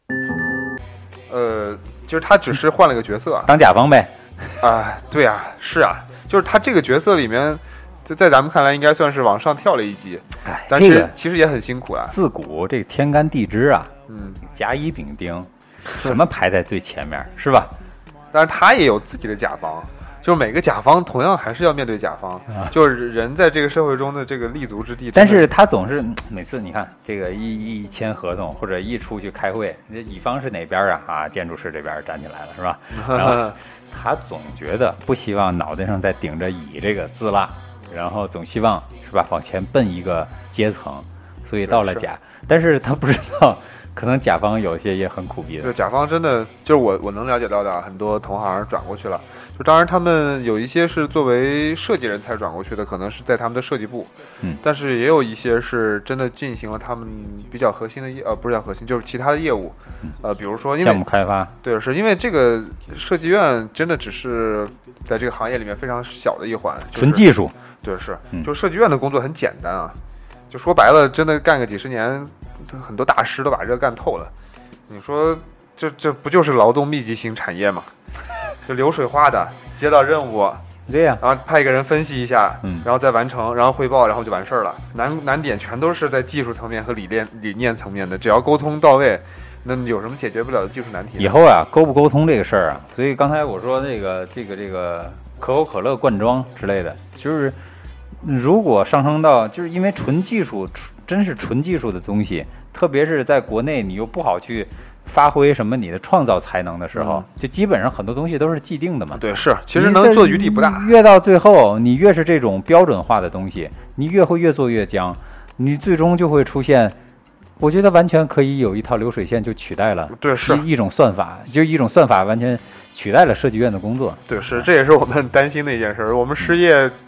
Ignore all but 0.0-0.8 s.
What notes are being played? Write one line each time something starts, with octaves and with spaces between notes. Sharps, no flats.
C3 A6
E2
A6
C3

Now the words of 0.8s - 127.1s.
呃，就是他只是换了个角色啊，当甲方呗，啊对啊，是啊，就是他这个角色里面，在在咱们看来应该算是往上跳了一级，哎，但其实、这个其实也很辛苦啊。自古这天干地支啊，嗯，甲乙丙丁，什么排在最前面是吧？但是他也有自己的甲方。就是每个甲方同样还是要面对甲方，就是人在这个社会中的这个立足之地。啊但是他总是嗯每次你看这个一一签合同或者一出去开会，那乙方是哪边啊？啊，建筑师这边站起来了是吧？然后他总觉得不希望脑袋上再顶着乙这个字了，然后总希望是吧往前奔一个阶层，所以到了是甲，但是他不知道。可能甲方有些也很苦逼对，甲方真的就是我我能了解到的啊很多同行转过去了，就当然他们有一些是作为设计人才转过去的，可能是在他们的设计部，嗯。但是也有一些是真的进行了他们比较核心的业呃不是叫核心，就是其他的业务，呃比如说因项为目开发，对是因为这个设计院真的只是在这个行业里面非常小的一环，就是纯技术，对，是。嗯，就设计院的工作很简单啊，就说白了，真的干个几十年，很多大师都把这个干透了。你说这这不就是劳动密集型产业吗？就流水化的，接到任务，对呀、然后派一个人分析一下，嗯然后再完成，然后汇报，然后就完事儿了。难难点全都是在技术层面和理念理念层面的，只要沟通到位，那有什么解决不了的技术难题？以后啊，沟不沟通这个事儿啊，所以刚才我说那个这个这个可口可乐罐装之类的，就是如果上升到，就是因为纯技术，纯真是纯技术的东西，特别是在国内，你又不好去发挥什么你的创造才能的时候，就基本上很多东西都是既定的嘛。对，是，其实能做余地不大。越到最后，你越是这种标准化的东西，你越会越做越僵，你最终就会出现。我觉得完全可以有一套流水线就取代了，对，是，一一种算法，就一种算法完全取代了设计院的工作。对，是，这也是我们担心的一件事儿。我们失业